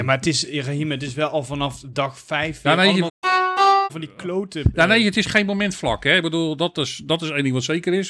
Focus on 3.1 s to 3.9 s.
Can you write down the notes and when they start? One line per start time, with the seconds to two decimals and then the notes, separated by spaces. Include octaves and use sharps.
3.24 F#4
3.57 G4